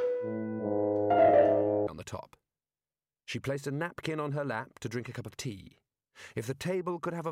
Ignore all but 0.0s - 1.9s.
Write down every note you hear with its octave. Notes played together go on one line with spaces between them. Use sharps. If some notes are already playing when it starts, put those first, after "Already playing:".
Already playing: B4
A2
G#2
F5
E5
D#5
D5